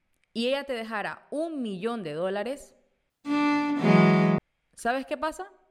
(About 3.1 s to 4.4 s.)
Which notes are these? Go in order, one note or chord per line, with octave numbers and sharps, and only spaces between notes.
D4
E3 F#3 G#3